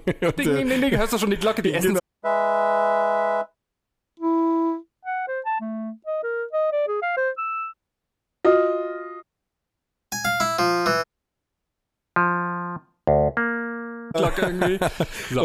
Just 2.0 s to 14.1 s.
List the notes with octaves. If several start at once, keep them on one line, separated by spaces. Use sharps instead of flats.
G#3 B4 E5
E4
F#5
C5
A5
A3
D#5
A#4
D#5
D5
G#4
F5
C5
E6
F4 F#4 D#5
G#5
F5
E4
F3
E3
F3
D2
A#3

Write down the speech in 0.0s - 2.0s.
und, ding, ding, ding, ding. Hörst du schon die Glocke, die genau.